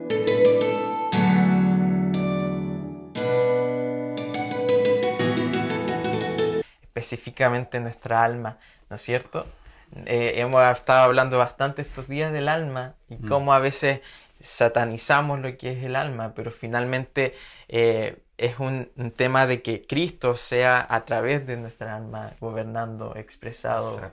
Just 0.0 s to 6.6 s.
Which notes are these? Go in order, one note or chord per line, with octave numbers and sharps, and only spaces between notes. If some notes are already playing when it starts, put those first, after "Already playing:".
Already playing: E3 B3 D4
A4
B4
D5
A4
E2 D3 F#3 A3
D5
B2 B3 D4 B4
D5
F#5
B4
B4
B4
F#4
E2 E3 B3 F#4
E4
F#4
A4
F#4
F#4
A4
F#4
A4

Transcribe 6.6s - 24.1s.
específicamente nuestra alma, ¿no es cierto? Eh, hemos estado hablando bastante estos días del alma y mm. cómo a veces satanizamos lo que es el alma, pero finalmente eh, es un, tema de que Cristo sea a través de nuestra alma gobernando, expresado